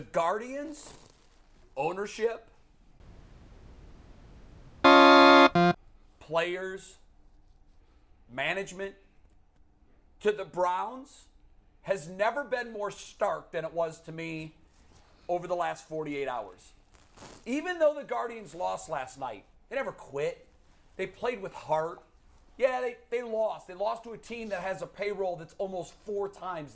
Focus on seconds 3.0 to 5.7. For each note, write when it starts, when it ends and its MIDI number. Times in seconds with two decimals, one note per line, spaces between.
4.84 5.46 61
4.84 5.46 65
4.84 5.46 75
4.84 5.46 81
4.84 5.46 84
5.55 5.71 53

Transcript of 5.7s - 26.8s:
players, management to the Browns has never been more stark than it was to me over the last 48 hours. Even though the Guardians lost last night, they never quit. They played with heart. Yeah, they, they lost. They lost to a team that has a payroll that's almost four times